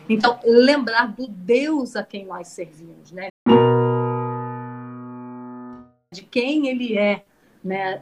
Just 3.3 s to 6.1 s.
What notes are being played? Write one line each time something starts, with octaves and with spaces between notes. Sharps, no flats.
B2 A#4 F7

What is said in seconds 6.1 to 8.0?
de quem ele é, né?